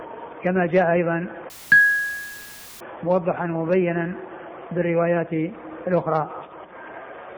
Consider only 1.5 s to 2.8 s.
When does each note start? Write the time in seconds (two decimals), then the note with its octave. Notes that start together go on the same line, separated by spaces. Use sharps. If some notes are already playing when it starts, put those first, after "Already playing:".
1.72 G#6